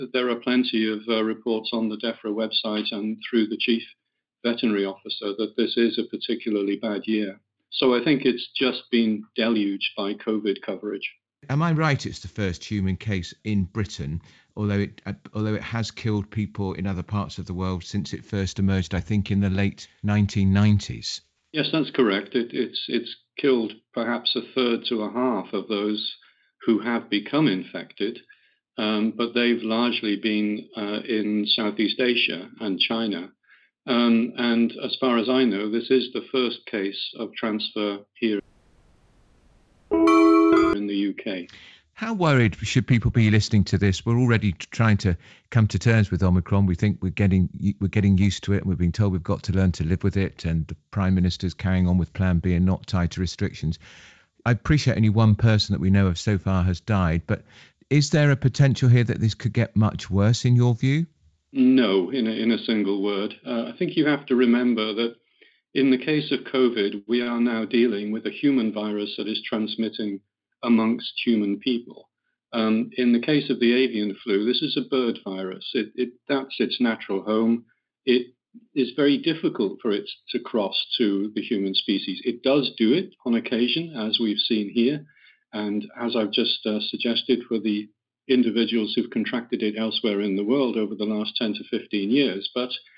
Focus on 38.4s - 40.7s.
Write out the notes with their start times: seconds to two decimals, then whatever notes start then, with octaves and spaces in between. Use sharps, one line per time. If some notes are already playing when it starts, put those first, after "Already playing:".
39.91 E4 G#4
40.07 C#6 E6 D7
40.52 F#4 D#6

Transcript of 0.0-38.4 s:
there are plenty of uh, reports on the DEFRA website and through the chief veterinary officer that this is a particularly bad year. So I think it's just been deluged by COVID coverage. Am I right? It's the first human case in Britain, although it uh, although it has killed people in other parts of the world since it first emerged. I think in the late 1990s. Yes, that's correct. It, it's it's killed perhaps a third to a half of those who have become infected, um, but they've largely been uh, in Southeast Asia and China. Um, and as far as I know, this is the first case of transfer here